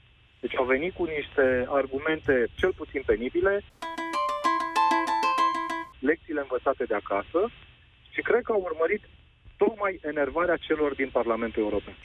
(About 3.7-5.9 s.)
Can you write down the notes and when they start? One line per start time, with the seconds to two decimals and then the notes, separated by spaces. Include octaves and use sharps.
3.82 E4
3.98 E4
4.13 D5 C6
4.29 D5
4.44 E4 C6
4.60 E4
4.76 C5 A5
4.91 E4
5.07 E4 A5
5.23 C5
5.38 E4 C6
5.54 E4
5.70 E4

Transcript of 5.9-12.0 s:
lecțiile învățate de acasă și cred că au urmărit tocmai enervarea celor din Parlamentul European.